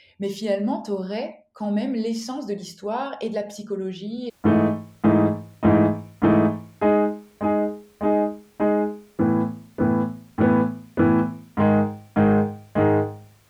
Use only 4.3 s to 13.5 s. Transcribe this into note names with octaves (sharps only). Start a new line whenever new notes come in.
G#2 E3 A3 D#4
G#2 E3 A3 D#4
G#2 E3 A3 D#4
G#2 E3 A3 D#4
G#3 D#4 G#4
G#3 D#4 G#4
G#3 D#4 G#4
G#3 D#4 G#4
A2 E3 B3
A2 E3 B3
A2 E3 B3
A2 E3 B3
G#2 D#3 G#3
G#2 D#3 G#3
G#2 D#3 G#3